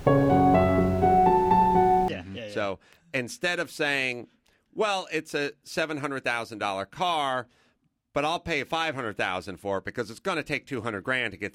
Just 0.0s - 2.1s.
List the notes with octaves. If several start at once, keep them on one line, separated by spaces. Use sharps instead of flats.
C#3 C#5
F#2 F#5
F#2 E5
F#3
F#3 F#5
F#3 A5
F#3 A5
F#3 F#5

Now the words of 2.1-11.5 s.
Yeah, mm-hmm. yeah, yeah. So instead of saying, well, it's a $700,000 car, but I'll pay 500000 for it because it's going to take 200 grand to get